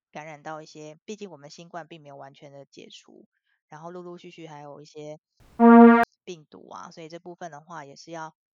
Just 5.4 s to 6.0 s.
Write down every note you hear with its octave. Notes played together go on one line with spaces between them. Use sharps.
A#3